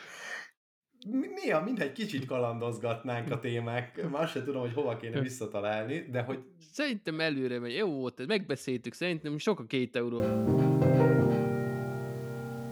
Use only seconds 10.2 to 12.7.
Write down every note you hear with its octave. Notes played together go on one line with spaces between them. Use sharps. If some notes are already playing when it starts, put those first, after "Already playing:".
Already playing: A2 G3 C5
C3 D#3 G3
C3 D#3 G3 C5
A#4
A#2 G3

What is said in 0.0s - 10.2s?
mi a mindegy, kicsit kalandozgatnánk a témák, már se tudom, hogy hova kéne visszatalálni, de hogy... Szerintem előre megy, jó volt, megbeszéltük, szerintem sok a két euró